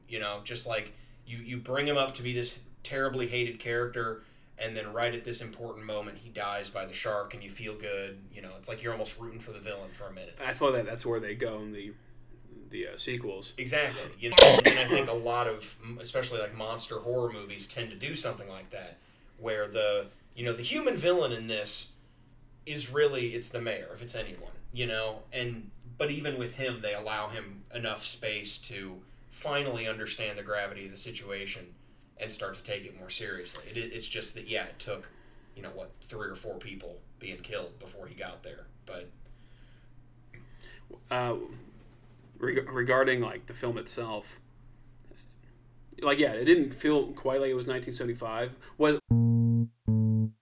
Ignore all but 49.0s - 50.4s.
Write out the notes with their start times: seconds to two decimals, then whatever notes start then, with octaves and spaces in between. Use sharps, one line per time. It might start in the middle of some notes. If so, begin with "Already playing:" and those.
49.11 A#2
49.88 A2